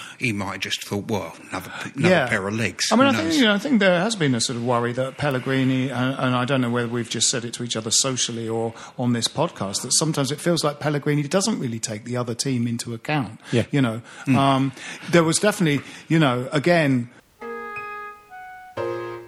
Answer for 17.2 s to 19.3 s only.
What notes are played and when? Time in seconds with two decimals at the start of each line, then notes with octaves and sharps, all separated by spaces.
17.41 A#3 G#4
17.76 D#7
18.31 F#5
18.77 A#2 G#4 A#4 C5